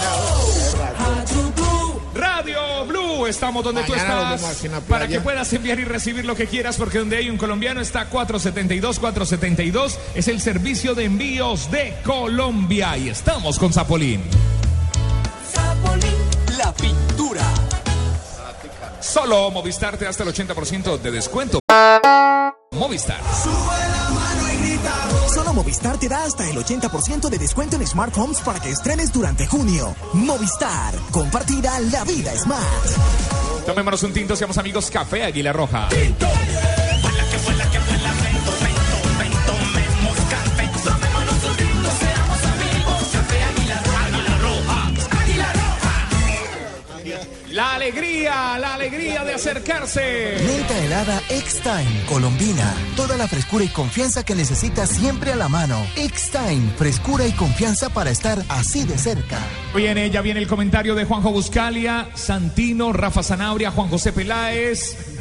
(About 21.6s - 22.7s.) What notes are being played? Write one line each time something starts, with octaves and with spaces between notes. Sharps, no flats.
A3
C#4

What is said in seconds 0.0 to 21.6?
Blue, estamos donde tú Mañana estás la para que puedas enviar y recibir lo que quieras porque donde hay un colombiano está 472 472 es el servicio de envíos de Colombia y estamos con Zapolín. La pintura. Solo Movistar te da hasta el 80% de descuento.